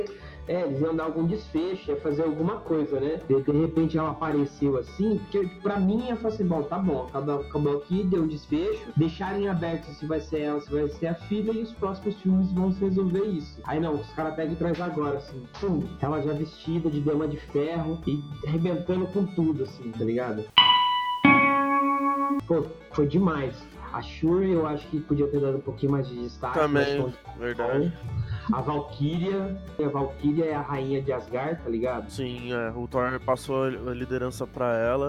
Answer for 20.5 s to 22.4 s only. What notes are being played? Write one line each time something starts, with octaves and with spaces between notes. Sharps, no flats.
B5
C#4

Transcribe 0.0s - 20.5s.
É, eles iam dar algum desfecho, ia fazer alguma coisa, né? De, de repente ela apareceu assim, porque pra mim eu falei assim, bom, tá bom, acabou, acabou aqui, deu um desfecho, deixarem aberto se vai ser ela, se vai ser a filha, e os próximos filmes vão resolver isso. Aí não, os caras pegam e traz agora, assim, pum, ela já vestida de dama de ferro e arrebentando com tudo, assim, tá ligado?